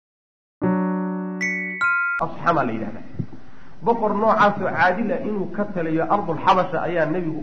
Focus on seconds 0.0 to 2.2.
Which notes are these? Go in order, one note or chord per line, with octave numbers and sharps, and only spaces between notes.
F#3 D4
B6 C#7
C6 F6 D#7